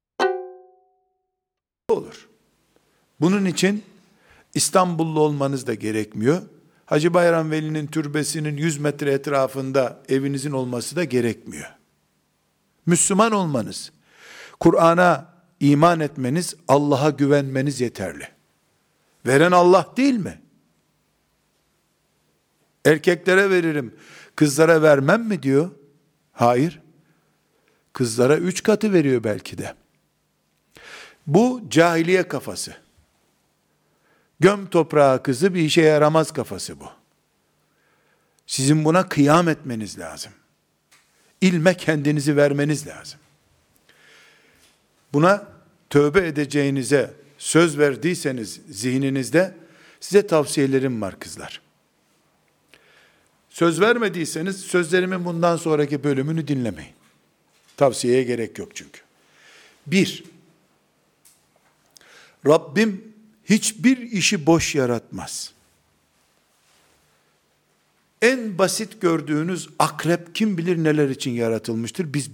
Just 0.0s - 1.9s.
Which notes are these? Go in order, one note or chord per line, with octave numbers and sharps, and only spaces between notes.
F#4 G4 C5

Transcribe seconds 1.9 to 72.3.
olur. Bunun için İstanbullu olmanız da gerekmiyor. Hacı Bayram Veli'nin türbesinin 100 metre etrafında evinizin olması da gerekmiyor. Müslüman olmanız, Kur'an'a iman etmeniz, Allah'a güvenmeniz yeterli. Veren Allah değil mi? Erkeklere veririm, kızlara vermem mi diyor? Hayır. Kızlara üç katı veriyor belki de. Bu cahiliye kafası. Göm toprağı kızı bir işe yaramaz kafası bu. Sizin buna kıyam etmeniz lazım. İlme kendinizi vermeniz lazım. Buna tövbe edeceğinize söz verdiyseniz zihninizde size tavsiyelerim var kızlar. Söz vermediyseniz sözlerimin bundan sonraki bölümünü dinlemeyin. Tavsiyeye gerek yok çünkü. Bir, Rabbim hiçbir işi boş yaratmaz. En basit gördüğünüz akrep kim bilir neler için yaratılmıştır biz